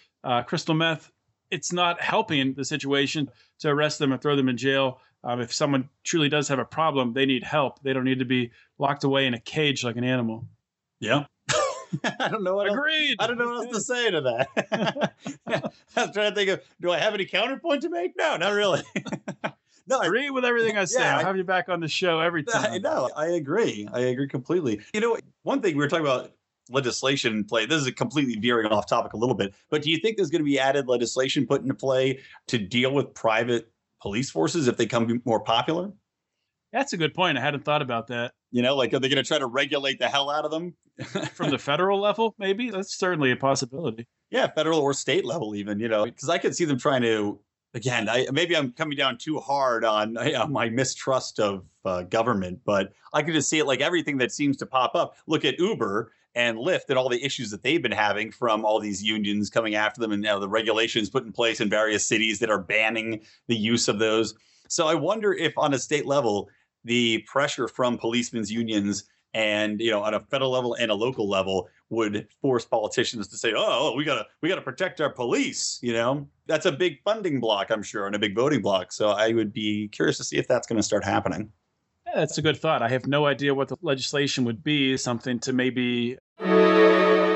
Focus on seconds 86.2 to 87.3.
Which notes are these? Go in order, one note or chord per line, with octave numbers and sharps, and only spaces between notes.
F#3 E4 F#4 A4 C#5 D#5